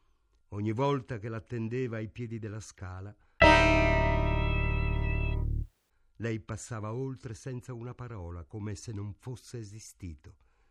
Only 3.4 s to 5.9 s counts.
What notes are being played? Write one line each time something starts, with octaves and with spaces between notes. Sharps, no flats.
D1 G3 D#4 E5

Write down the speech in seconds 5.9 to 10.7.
lei passava oltre senza una parola, come se non fosse esistito.